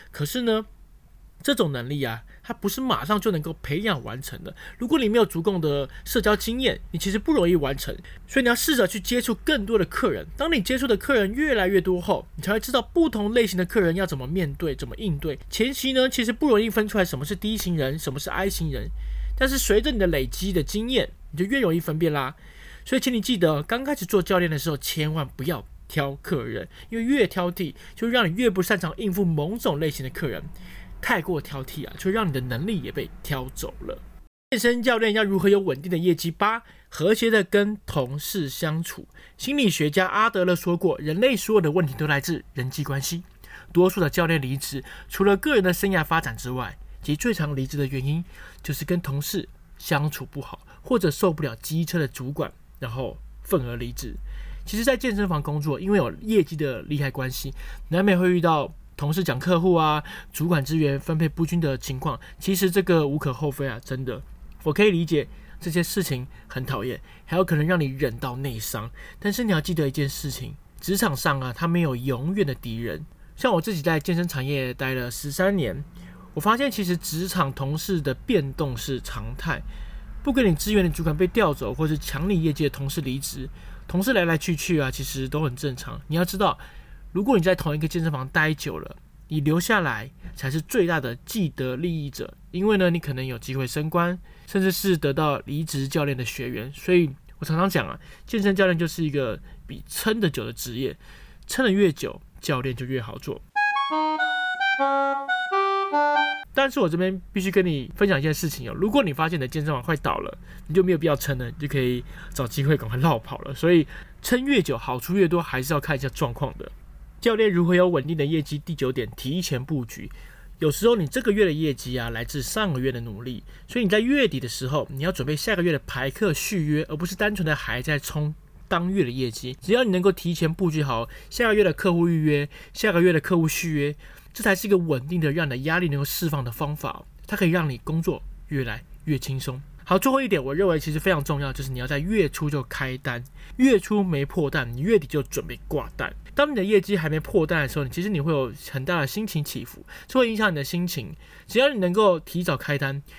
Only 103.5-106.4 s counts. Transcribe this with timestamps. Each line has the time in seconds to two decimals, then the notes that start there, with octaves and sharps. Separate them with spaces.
103.56 G#5
103.76 C#6
103.91 D#4
104.19 F#5
104.60 G5
104.80 C#4
105.28 F#5
105.52 G4
105.92 D4
106.15 G5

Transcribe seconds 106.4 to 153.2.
但是我这边必须跟你分享一件事情哦，如果你发现你的健身房快倒了，你就没有必要撑了，你就可以找机会赶快绕跑了。所以撑越久，好处越多，还是要看一下状况的。教练如何有稳定的业绩？第九点，提前布局。有时候你这个月的业绩啊，来自上个月的努力，所以你在月底的时候，你要准备下个月的排课续约，而不是单纯的还在冲当月的业绩。只要你能够提前布局好下个月的客户预约，下个月的客户续约，这才是一个稳定的让你的压力能够释放的方法。它可以让你工作越来越轻松。好，最后一点，我认为其实非常重要，就是你要在月初就开单，月初没破单，你月底就准备挂单。当你的业绩还没破单的时候，你其实你会有很大的心情起伏，这会影响你的心情。只要你能够提早开单，